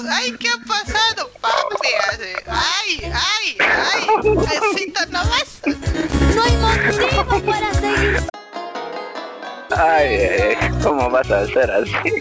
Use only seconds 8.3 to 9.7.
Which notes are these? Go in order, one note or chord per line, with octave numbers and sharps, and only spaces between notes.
G#4
F4 G#4 A#4
E3 G#4 A#4 F#5
F3 G#4
E4 F#4 B4 D5
B3 C#5 G5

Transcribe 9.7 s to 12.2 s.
Ay, ay, ay, ¿cómo vas a hacer así?